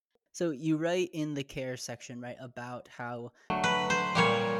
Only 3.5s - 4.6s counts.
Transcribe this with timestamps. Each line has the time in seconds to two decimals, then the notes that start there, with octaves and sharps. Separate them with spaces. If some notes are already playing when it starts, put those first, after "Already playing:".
Already playing: D3 F#3 A3
3.64 B4
3.90 C5
4.15 A#2 G3 A#3 C#5